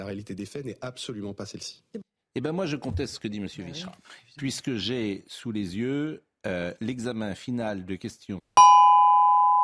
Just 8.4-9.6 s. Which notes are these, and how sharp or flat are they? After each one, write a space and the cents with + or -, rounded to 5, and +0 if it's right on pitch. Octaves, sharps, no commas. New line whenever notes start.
G#5 +0 B5 +30